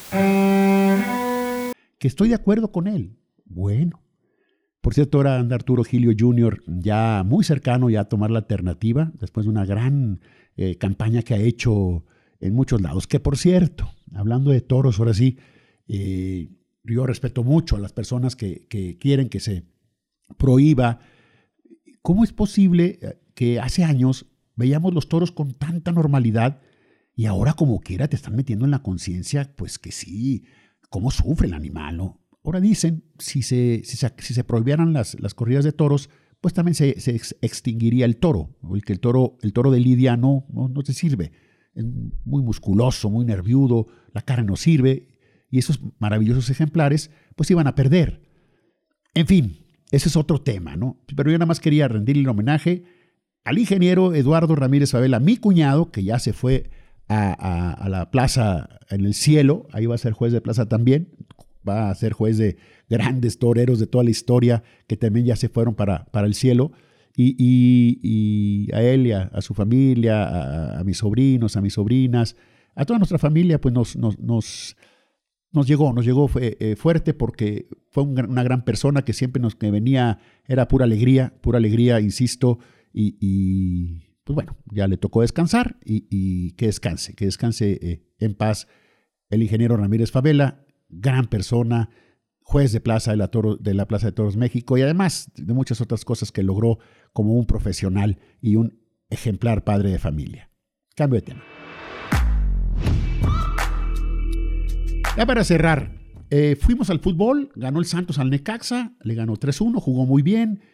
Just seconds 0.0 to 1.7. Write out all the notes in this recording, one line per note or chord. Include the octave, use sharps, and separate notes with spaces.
G3
B3